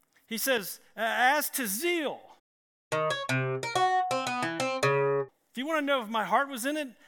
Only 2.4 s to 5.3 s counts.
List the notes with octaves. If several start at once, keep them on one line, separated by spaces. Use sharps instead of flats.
D#3
C#5
C3
A#4
F#4
C4
B3
E3
C4
C#3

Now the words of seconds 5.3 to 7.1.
if you want to know if my heart was in it,